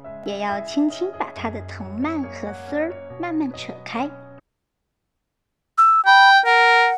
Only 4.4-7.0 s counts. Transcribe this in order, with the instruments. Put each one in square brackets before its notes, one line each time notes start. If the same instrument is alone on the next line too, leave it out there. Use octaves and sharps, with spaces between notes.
[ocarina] E6
[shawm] G5 [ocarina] B5
[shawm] A#4 [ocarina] F#5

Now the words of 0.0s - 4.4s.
也要轻轻把它的藤蔓和丝儿慢慢扯开，